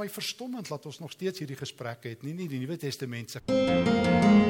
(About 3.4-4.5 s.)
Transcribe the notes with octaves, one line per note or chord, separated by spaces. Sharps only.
C4
F2
A#3
F2
G#3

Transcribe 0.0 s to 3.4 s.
my verstommend dat ons nog steeds hierdie gesprekke het. Nie nie die Nuwe Testament se